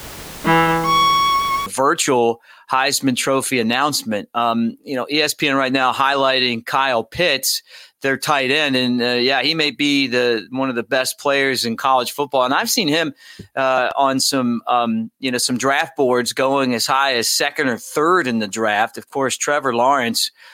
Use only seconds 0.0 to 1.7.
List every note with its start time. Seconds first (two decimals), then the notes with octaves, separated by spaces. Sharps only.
0.45 E3
0.85 C#6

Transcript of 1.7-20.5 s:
virtual Heisman Trophy announcement. Um, you know, ESPN right now highlighting Kyle Pitts their tight end, and uh, yeah, he may be the one of the best players in college football. And I've seen him uh, on some um, you know some draft boards going as high as second or third in the draft. Of course, Trevor Lawrence